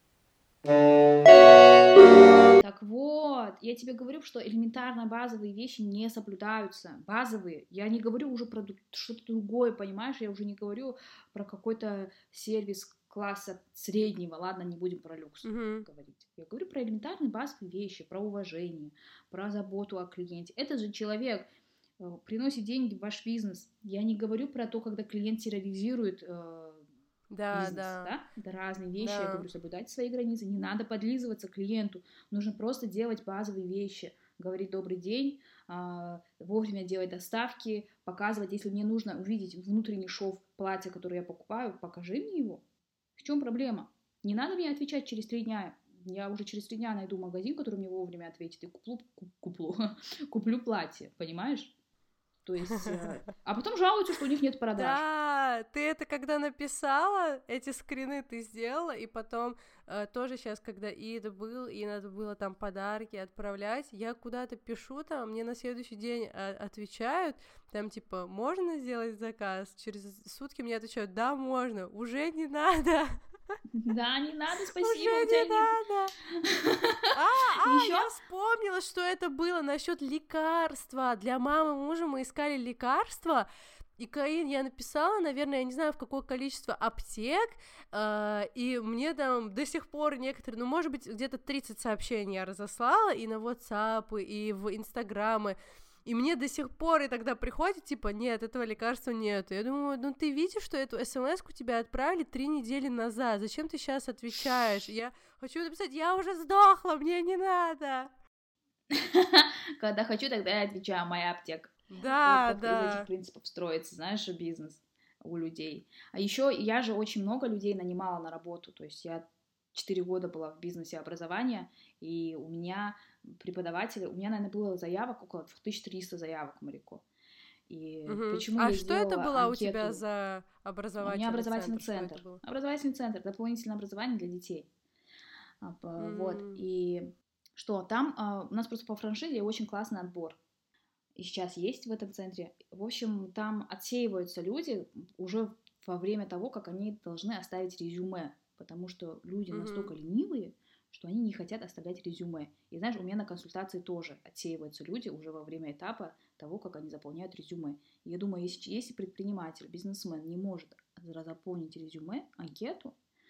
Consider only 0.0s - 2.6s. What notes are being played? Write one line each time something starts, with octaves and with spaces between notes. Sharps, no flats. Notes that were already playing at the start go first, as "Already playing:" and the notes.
D3
B2 F#4 C#5 E5
G2 A#3 F#4 G4